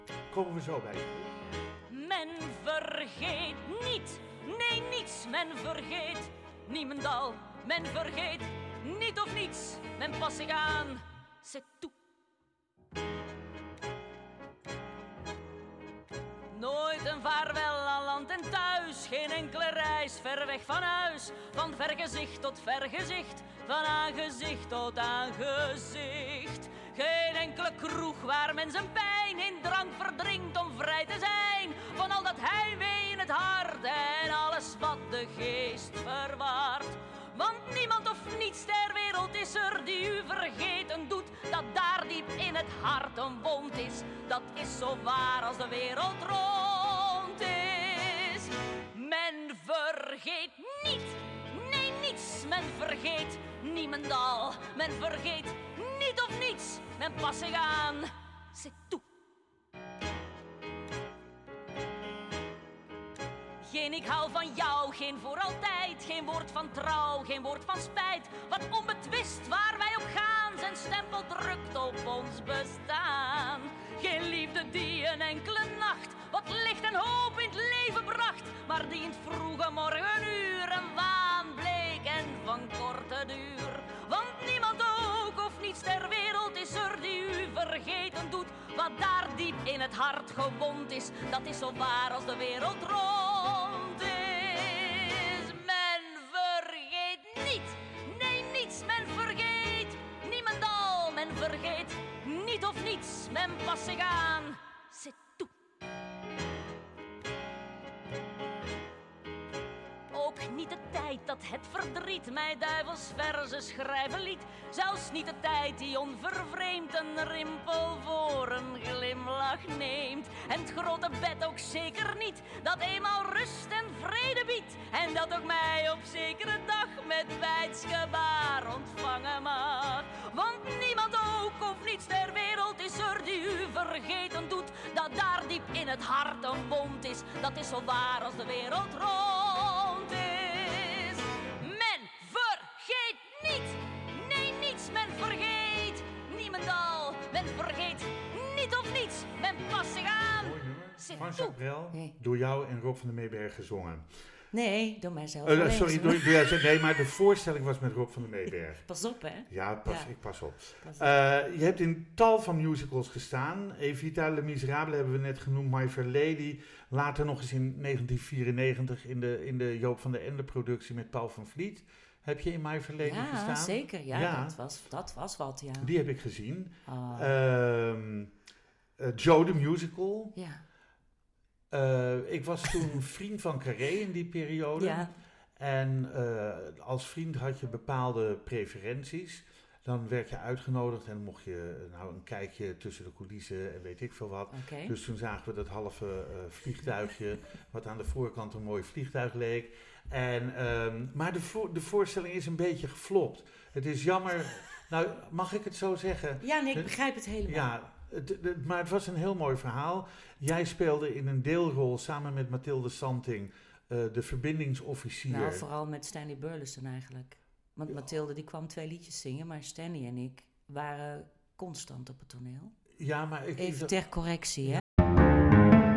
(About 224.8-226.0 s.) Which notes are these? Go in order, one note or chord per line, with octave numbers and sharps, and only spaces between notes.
F2
D2
G#2
A3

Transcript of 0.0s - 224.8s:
komen we zo bij. Men vergeet niet, nee niets, men vergeet niemendal. Men vergeet niet of niets, men past zich aan c'est tout. Nooit een vaarwel aan land en thuis, geen enkele reis ver weg van huis. Van vergezicht tot vergezicht, van aangezicht tot aangezicht. Geen enkele kroeg waar men zijn pijn in drank verdrinkt om vrij te zijn. Van al dat heimwee in het hart en alles wat de geest verwaart. Want niemand of niets ter wereld is er die u vergeten doet. Dat daar diep in het hart een wond is. Dat is zo waar als de wereld rond is. Men vergeet niet. Nee, niets. Men vergeet niemendal. Men vergeet niets. Men past zich aan. C'est tout. Geen ik hou van jou, geen voor altijd, geen woord van trouw, geen woord van spijt. Wat onbetwist waar wij op gaan, zijn stempel drukt op ons bestaan. Geen liefde die een enkele nacht wat licht en hoop in het leven bracht, maar die in het vroege morgenuur een waan bleek en van korte duur. Niets ter wereld is er die u vergeten doet. Wat daar diep in het hart gewond is, dat is zo waar als de wereld rond is. Men vergeet niet, nee niets, men vergeet niemendal. Men vergeet niet of niets, men past zich aan. C'est tout. Ook niet de tijd dat het verdriet mij duivels verzen schrijven liet. Zelfs niet de tijd die onvervreemd een rimpel voor een glimlach neemt. En het grote bed ook zeker niet, dat eenmaal rust en vrede biedt. En dat ook mij op zekere dag met wijdsgebaar ontvangen mag. Want niemand ook of niets ter wereld is er die u vergeten doet. Dat daar diep in het hart een wond is, dat is zo waar als de wereld rond is. Men vergeet niet, nee niets, men vergeet niemendal. Men vergeet niet of niets, men past zich aan. Mooi nummer. C'est Van tout. Jacques Brel, Nee. door jou en Rob van der Meeberg gezongen. Nee, door mijzelf. Eh, sorry, door, door nee, maar de voorstelling was met Rob van der Meeberg. Pas op, hè. Ja, pas, Ja. ik pas op. Pas op. Eh, je hebt in tal van musicals gestaan. Evita, Le Miserable hebben we net genoemd. My Fair Lady. Later nog eens in 1994 in de, in de Joop van der Ende productie met Paul van Vliet. Heb je in My Fair Lady ja, gestaan? zeker. Ja, Ja. Dat, was, dat was wat, ja. Die heb ik gezien. Ehm, eh, Joe the Musical. ja. Eh, ik was toen vriend van Carré in die periode. ja, En eh, als vriend had je bepaalde preferenties. Dan werd je uitgenodigd en mocht je nou een kijkje tussen de coulissen en weet ik veel wat. Dus toen zagen we dat halve eh, vliegtuigje, wat aan de voorkant een mooi vliegtuig leek. En, ehm, maar de, de voorstelling is een beetje geflopt. Het is jammer, nou mag ik het zo zeggen? Ja, nee, ik begrijp het helemaal. Ja, het, het- maar het was een heel mooi verhaal. Jij speelde in een deelrol samen met Mathilde Santing, eh, de verbindingsofficier. Nou, vooral met Stanley Burleson eigenlijk. Want Mathilde die kwam twee liedjes zingen, maar Stanley en ik waren constant op het toneel. ja, maar ik... Even ter correctie, hè?